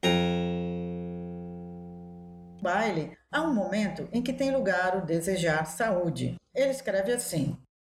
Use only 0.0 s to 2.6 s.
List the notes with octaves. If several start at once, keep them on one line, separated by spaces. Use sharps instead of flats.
F2 A#5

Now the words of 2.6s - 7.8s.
baile há um momento em que tem lugar o desejar saúde. Ele escreve assim: